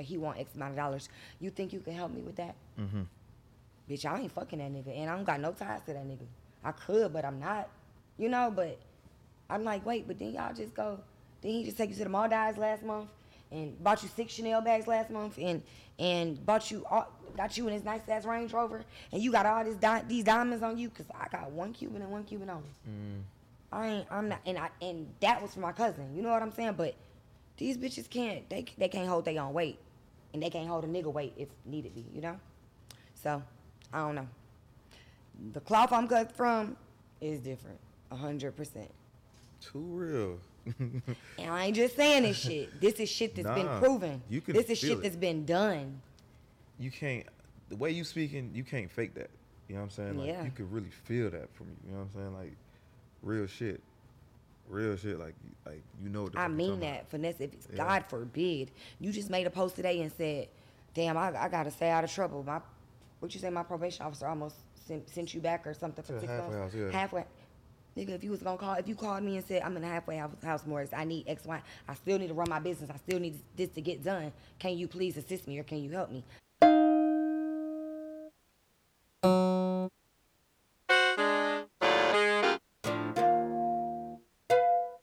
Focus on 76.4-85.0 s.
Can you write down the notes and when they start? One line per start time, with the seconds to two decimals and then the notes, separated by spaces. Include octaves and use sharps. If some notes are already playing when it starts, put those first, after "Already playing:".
76.62 D#4 F5
79.24 F#3
80.89 F#4 C5
81.17 G#3 D4
81.82 D#2 A2 F#3 F4 D5
82.12 G#3
82.43 F#2 A3 A#3 F4 G4 G#4
82.84 A2 F3 D4
83.16 D#2 A#3 F4
84.50 B4 F5